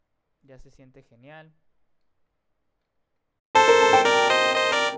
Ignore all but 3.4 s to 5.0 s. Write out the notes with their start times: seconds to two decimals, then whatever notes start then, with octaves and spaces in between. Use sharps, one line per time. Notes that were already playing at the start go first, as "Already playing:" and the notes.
3.55 A4 C5 A5
3.68 A#4
3.81 A5
3.93 G5
4.05 A#4 D5
4.30 C5 D#5
4.55 C5 D#5
4.72 A#4 D5